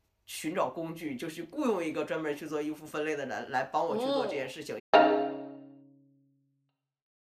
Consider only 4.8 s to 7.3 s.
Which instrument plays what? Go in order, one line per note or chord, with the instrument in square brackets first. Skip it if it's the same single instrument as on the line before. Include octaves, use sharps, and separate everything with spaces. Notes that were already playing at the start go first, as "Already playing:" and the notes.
[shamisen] C#3 D#4 F5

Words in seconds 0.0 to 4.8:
寻找工具，就是雇佣一个专门去做衣服分类的人来帮我去做这件事情。